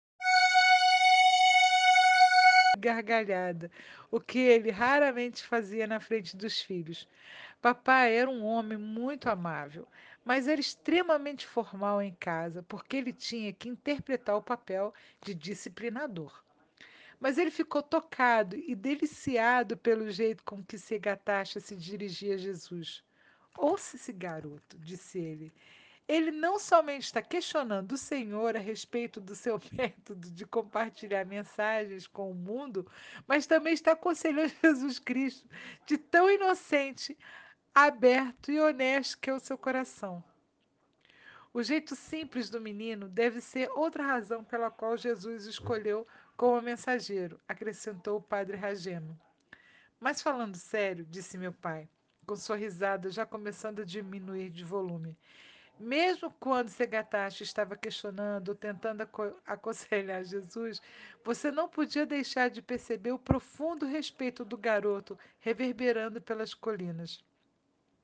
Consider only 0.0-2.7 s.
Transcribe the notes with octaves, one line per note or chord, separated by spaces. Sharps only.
F#5 C#7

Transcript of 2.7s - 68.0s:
gargalhada, o que ele raramente fazia na frente dos filhos. Papai era um homem muito amável, mas era extremamente formal em casa, porque ele tinha que interpretar o papel de disciplinador. Mas ele ficou tocado e deliciado pelo jeito com que Segatacha se dirigia a Jesus. Ouça esse garoto, disse ele. Ele não somente está questionando o Senhor a respeito do seu método de compartilhar mensagens com o mundo, mas também está aconselhando Jesus Cristo, de tão inocente, aberto e honesto que é o seu coração. O jeito simples do menino deve ser outra razão pela qual Jesus escolheu como mensageiro, acrescentou o padre Rageno. Mas falando sério, disse meu pai, com sua risada já começando a diminuir de volume. Mesmo quando Segatashi estava questionando, tentando aconselhar Jesus, você não podia deixar de perceber o profundo respeito do garoto reverberando pelas colinas.